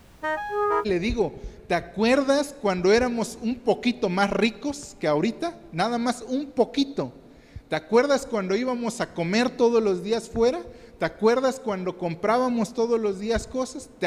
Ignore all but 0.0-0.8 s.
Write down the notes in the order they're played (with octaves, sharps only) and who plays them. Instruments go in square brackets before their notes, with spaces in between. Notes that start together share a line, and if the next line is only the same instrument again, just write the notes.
[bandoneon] D#4 D#5
G#5
[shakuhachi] G#4
[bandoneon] E4 A#4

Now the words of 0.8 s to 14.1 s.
le digo, ¿te acuerdas cuando éramos un poquito más ricos que ahorita? Nada más un poquito. ¿Te acuerdas cuando íbamos a comer todos los días fuera? ¿Te acuerdas cuando comprábamos todos los días cosas? ¿Te